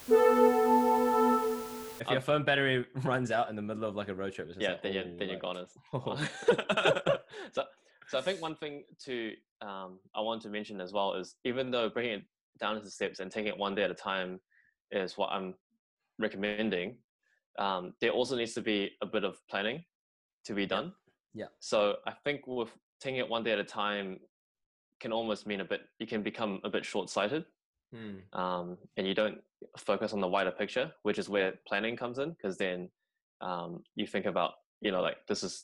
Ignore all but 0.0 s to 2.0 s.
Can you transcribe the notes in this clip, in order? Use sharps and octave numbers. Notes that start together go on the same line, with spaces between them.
B3 A4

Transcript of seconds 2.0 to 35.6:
if your I've- phone battery runs out in the middle of like a road trip. Yeah, like, then you're oh, then you're like- gone. as- Oh. so, so I think one thing to um, I want to mention as well is even though bringing it down into steps and taking it one day at a time is what I'm recommending, um, there also needs to be a bit of planning to be done. Yeah. So I think with taking it one day at a time can almost mean a bit. You can become a bit short-sighted, Hmm. um, and you don't focus on the wider picture, which is where planning comes in. Because then um, you think about, you know, like this is